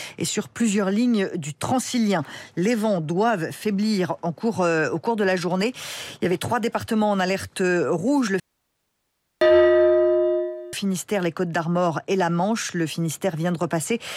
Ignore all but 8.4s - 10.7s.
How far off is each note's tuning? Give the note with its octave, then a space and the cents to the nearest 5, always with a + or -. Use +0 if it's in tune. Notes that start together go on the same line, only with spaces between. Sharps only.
F4 +20 D#5 +0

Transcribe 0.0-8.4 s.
et sur plusieurs lignes du Transilien. Les vents doivent faiblir en cours, au cours de la journée. Il y avait trois départements en alerte rouge.